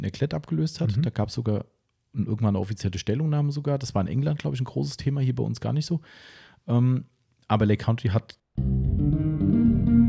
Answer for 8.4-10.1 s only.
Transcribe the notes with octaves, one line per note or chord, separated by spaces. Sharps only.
C2
F#1
D3
D#3
G2
A#3
E1
A#3